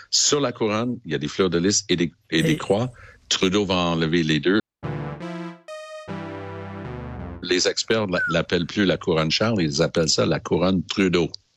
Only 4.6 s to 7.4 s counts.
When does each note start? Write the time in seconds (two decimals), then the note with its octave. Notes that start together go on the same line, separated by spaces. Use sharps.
4.83 D2 G2 A#2 D3 E3
5.20 F3 E4
5.68 D#5
6.08 G2 E3 G3
6.84 D2 B2
7.16 C2 F2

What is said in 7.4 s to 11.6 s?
Les experts la- l'appellent plus la couronne Charles, ils appellent ça la couronne Trudeau.